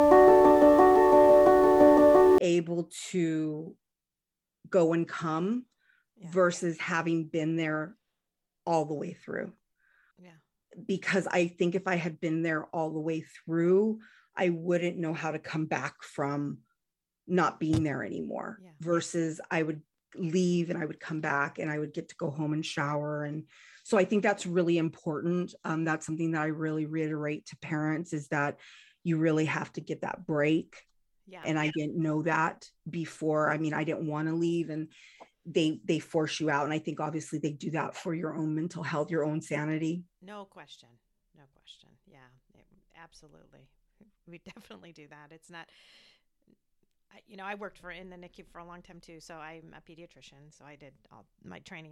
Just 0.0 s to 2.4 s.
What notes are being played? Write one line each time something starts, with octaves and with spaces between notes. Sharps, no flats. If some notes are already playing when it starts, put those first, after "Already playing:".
Already playing: D4
F#4
A4
D4
D4
F#4
A4
D4
D4
F#4
A4
D4
D4
F#4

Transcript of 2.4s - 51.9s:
able to go and come yeah. versus having been there all the way through. Yeah. Because I think if I had been there all the way through, I wouldn't know how to come back from not being there anymore yeah. versus I would leave and I would come back and I would get to go home and shower. And so I think that's really important. Um, that's something that I really reiterate to parents is that you really have to get that break. Yeah. And I didn't know that before. I mean, I didn't want to leave and they they force you out. And I think obviously they do that for your own mental health, your own sanity. No question. No question. Yeah, absolutely. We definitely do that. It's not you know, I worked for in the NICU for a long time too. So I'm a pediatrician. So I did all my training